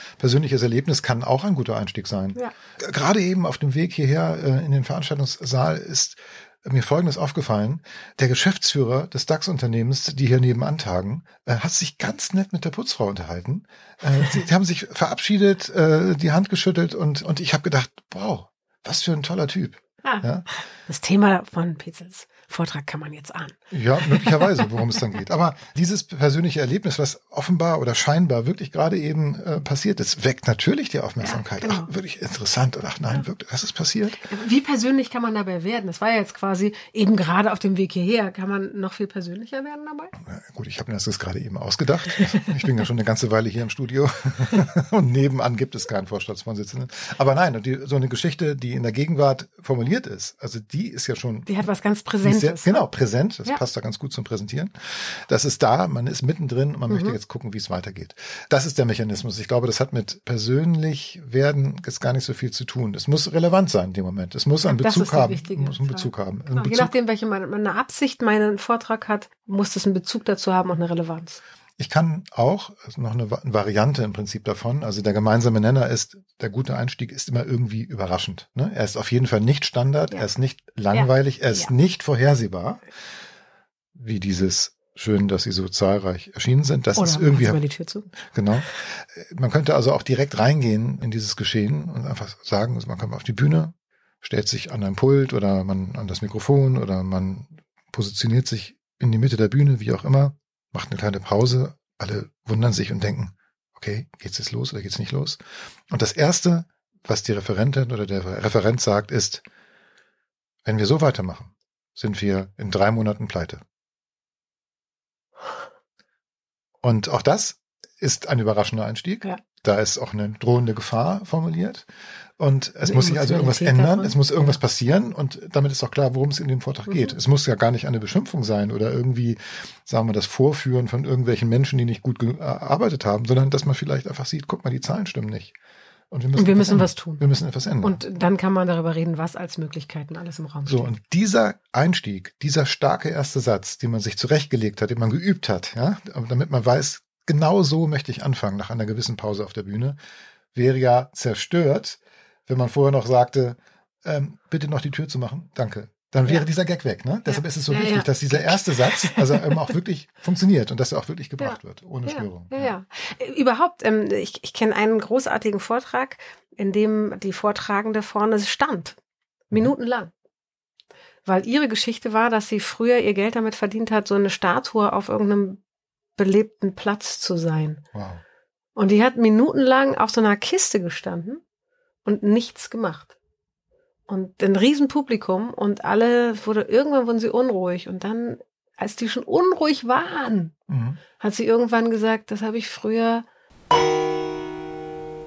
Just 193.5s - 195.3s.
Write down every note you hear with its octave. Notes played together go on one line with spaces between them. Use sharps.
D#3 E4 F#4 B5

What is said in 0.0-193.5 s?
Persönliches Erlebnis kann auch ein guter Einstieg sein. Ja. Gerade eben auf dem Weg hierher äh, in den Veranstaltungssaal ist mir Folgendes aufgefallen. Der Geschäftsführer des DAX-Unternehmens, die hier nebenan tagen, äh, hat sich ganz nett mit der Putzfrau unterhalten. Äh, sie, haben sich verabschiedet, äh, die Hand geschüttelt und, und ich habe gedacht, wow, was für ein toller Typ. Ah, ja? Das Thema von Pizzels. Vortrag kann man jetzt ahnen. Ja, möglicherweise, worum es dann geht. Aber dieses persönliche Erlebnis, was offenbar oder scheinbar wirklich gerade eben äh, passiert ist, weckt natürlich die Aufmerksamkeit. Ja, genau. Ach, wirklich interessant. Und ach nein, ja. wirklich, was ist passiert? Wie persönlich kann man dabei werden? Das war ja jetzt quasi eben gerade auf dem Weg hierher. Kann man noch viel persönlicher werden dabei? Ja, gut, ich habe mir das jetzt gerade eben ausgedacht. Ich bin ja schon eine ganze Weile hier im Studio und nebenan gibt es keinen Vorstandsvorsitzenden. Aber nein, die, so eine Geschichte, die in der Gegenwart formuliert ist, also die ist ja schon. Die hat was ganz Präsentes sehr, genau, präsent. Das ja. passt da ganz gut zum Präsentieren. Das ist da, man ist mittendrin und man mhm. möchte jetzt gucken, wie es weitergeht. Das ist der Mechanismus. Ich glaube, das hat mit persönlich werden jetzt gar nicht so viel zu tun. Es muss relevant sein in dem Moment. Es muss einen Bezug haben. Muss einen Bezug haben. Genau. Bezug. Je nachdem, welche meine Absicht meinen Vortrag hat, muss es einen Bezug dazu haben und eine Relevanz. Ich kann auch, also noch eine Variante im Prinzip davon, also der gemeinsame Nenner ist, der gute Einstieg ist immer irgendwie überraschend. Ne? Er ist auf jeden Fall nicht Standard, ja. er ist nicht langweilig, ja. er ist ja. nicht vorhersehbar, wie dieses schön, dass sie so zahlreich erschienen sind. Das Oder ist irgendwie. Mal die Tür zu. Genau. Man könnte also auch direkt reingehen in dieses Geschehen und einfach sagen, also man kommt auf die Bühne, stellt sich an ein Pult oder man an das Mikrofon oder man positioniert sich in die Mitte der Bühne, wie auch immer macht eine kleine Pause, alle wundern sich und denken, okay, geht's jetzt los oder geht's nicht los? Und das erste, was die Referentin oder der Referent sagt, ist, wenn wir so weitermachen, sind wir in drei Monaten pleite. Und auch das ist ein überraschender Einstieg. Ja. Da ist auch eine drohende Gefahr formuliert. Und es Eine muss sich also irgendwas ändern, davon. es muss irgendwas passieren und damit ist auch klar, worum es in dem Vortrag Mhm. geht. Es muss ja gar nicht eine Beschimpfung sein oder irgendwie, sagen wir, das Vorführen von irgendwelchen Menschen, die nicht gut gearbeitet haben, sondern dass man vielleicht einfach sieht, guck mal, die Zahlen stimmen nicht. Und wir müssen, Und wir etwas müssen was tun. Wir müssen etwas ändern. Und dann kann man darüber reden, was als Möglichkeiten alles im Raum So, steht. und dieser Einstieg, dieser starke erste Satz, den man sich zurechtgelegt hat, den man geübt hat, ja, damit man weiß, genau so möchte ich anfangen nach einer gewissen Pause auf der Bühne, wäre ja zerstört, wenn man vorher noch sagte, ähm, bitte noch die Tür zu machen, danke. Dann wäre Ja. dieser Gag weg, ne? Deshalb ist es so Ja, wichtig, ja. dass dieser erste Satz, also eben auch wirklich funktioniert und dass er auch wirklich gebracht Ja. wird, ohne ja, Störung. Ja, ja. Äh, Überhaupt, ähm, ich, ich kenne einen großartigen Vortrag, in dem die Vortragende vorne stand. Minutenlang. Weil ihre Geschichte war, dass sie früher ihr Geld damit verdient hat, so eine Statue auf irgendeinem belebten Platz zu sein. Wow. Und die hat minutenlang auf so einer Kiste gestanden und nichts gemacht. Und ein Riesenpublikum und alle wurde, irgendwann wurden sie unruhig. Und dann, als die schon unruhig waren, Mhm. hat sie irgendwann gesagt, das habe ich früher